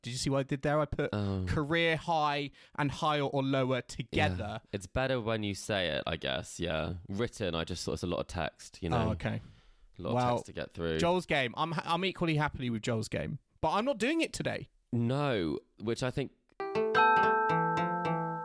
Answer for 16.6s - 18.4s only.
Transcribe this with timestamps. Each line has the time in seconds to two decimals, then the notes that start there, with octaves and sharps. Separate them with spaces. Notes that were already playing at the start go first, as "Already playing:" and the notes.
Already playing: E4 G4
16.75 A3
16.95 B3 A5 E6 G6
17.16 G3
17.23 A3
17.49 E3
17.77 F3
18.05 E3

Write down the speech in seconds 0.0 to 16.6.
Did you see what I did there? I put Oh. career high and higher or lower Yeah. together. It's better when you say it, I guess. Yeah, written, I just thought it's a lot of text. You know, Oh, okay. A lot of text to get through. Joel's game. I'm I'm equally happily with Joel's game, but I'm not doing it today. No, which I think